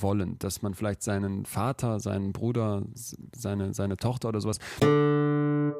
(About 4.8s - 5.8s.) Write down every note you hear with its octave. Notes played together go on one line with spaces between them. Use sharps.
D3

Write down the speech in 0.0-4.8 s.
wollen, dass man vielleicht seinen Vater, seinen Bruder, seine, seine Tochter oder sowas